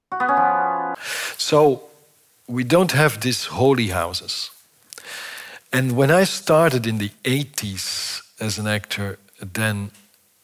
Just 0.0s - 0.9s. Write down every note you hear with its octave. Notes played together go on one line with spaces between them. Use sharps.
F#4
B3
C#4
F3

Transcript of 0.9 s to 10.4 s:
so we don't have these holy houses. And when I started in the 80s as an actor, then